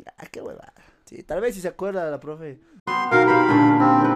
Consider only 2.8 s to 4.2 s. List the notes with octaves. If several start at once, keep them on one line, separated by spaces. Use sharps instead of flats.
B3 C4 C6
B2 D#3 A#4 F5
G4 C5 F5 B5
A#2 D3 C#4
C4 G4
D#3 B4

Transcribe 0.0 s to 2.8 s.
Ah, qué hueva. Sí, tal vez si se acuerda la profe.